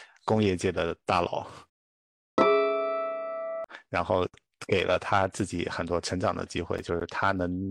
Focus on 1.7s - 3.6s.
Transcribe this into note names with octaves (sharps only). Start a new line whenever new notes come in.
E5 D6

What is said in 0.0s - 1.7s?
工业界的大佬，